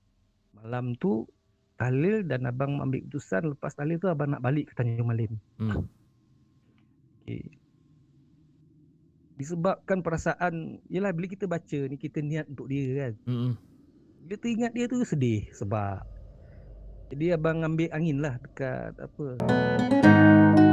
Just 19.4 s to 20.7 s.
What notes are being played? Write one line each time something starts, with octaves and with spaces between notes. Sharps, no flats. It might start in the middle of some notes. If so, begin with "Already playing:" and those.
Already playing: E2 B2 F#3 A3
B3
B3
C#4
G#2 D#3 G#3 B3 D#4
F#4